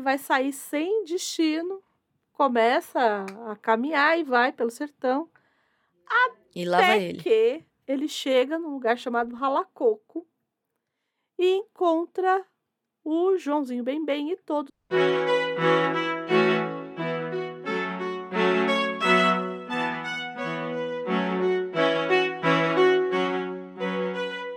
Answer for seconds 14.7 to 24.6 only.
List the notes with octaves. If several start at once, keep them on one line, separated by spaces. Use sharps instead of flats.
E3 C#4 F#4
B4
E3 C#4 F#4
E4
E3 A3 C#4 F#4
E3 B3 E4
F#4
F#3 A3 C#4 A4
F#4
F#3 A3 C#4
C#5
F#3 B3 E5
E3 B3 A5
F#5
E3 B3 C#5
B4
F#3 A3 C#4
F#4
E3 C#4 E4
F#4
E3 C#4 E4
F#4
F#3 C#4 F#4
F#3 C#4 B4
B4